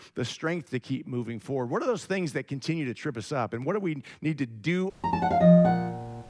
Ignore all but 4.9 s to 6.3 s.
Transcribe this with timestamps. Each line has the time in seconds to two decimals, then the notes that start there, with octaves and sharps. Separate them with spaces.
5.04 A#5
5.13 A5
5.22 F#5
5.31 F5
5.40 F3 D#5
5.64 A#2 F#5